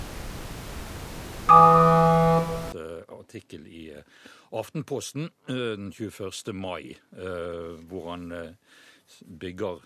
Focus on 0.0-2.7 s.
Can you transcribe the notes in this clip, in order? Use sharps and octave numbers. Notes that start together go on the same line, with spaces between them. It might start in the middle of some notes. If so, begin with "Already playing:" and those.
E3 G#5 D6 D#6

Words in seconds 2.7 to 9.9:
artikkel i Aftenposten den 21. mai, hvor han bygger